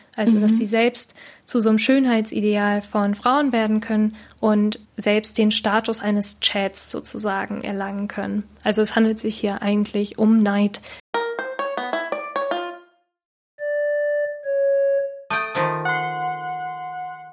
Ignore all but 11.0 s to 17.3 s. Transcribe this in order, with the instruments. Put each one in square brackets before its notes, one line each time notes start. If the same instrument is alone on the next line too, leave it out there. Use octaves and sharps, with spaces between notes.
[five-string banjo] A#4
C5
C#5
B3
E4
D5
C#5
F4
[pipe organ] D5
C#5
[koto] A3 G5 [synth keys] D#6
[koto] D#3 F3 A3
[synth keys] F#5 C6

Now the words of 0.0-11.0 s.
Also, mhm. dass sie selbst zu so einem Schönheitsideal von Frauen werden können und selbst den Status eines Chats sozusagen erlangen können. Also, es handelt sich hier eigentlich um Neid,